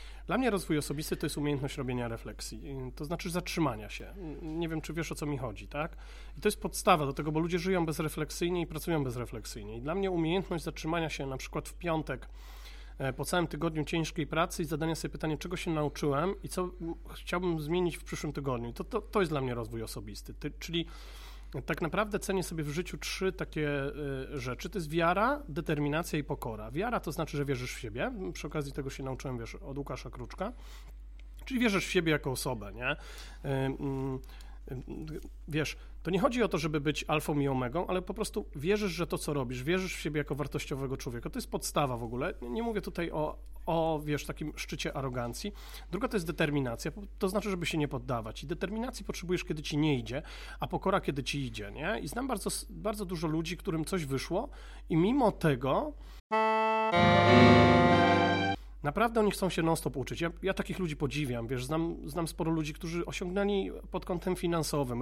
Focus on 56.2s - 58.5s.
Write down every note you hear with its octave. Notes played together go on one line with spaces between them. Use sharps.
A3
D#2 G#2 F3 D5
B3 F#4
G2 G5